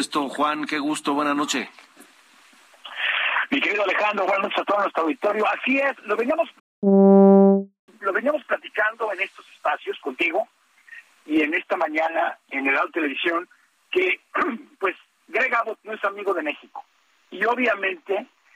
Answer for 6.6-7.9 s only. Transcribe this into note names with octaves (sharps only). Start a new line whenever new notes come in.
G3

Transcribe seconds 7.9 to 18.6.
lo veníamos platicando en estos espacios contigo y en esta mañana en el Auto Televisión que, pues, Greg Abbott no es amigo de México. Y obviamente,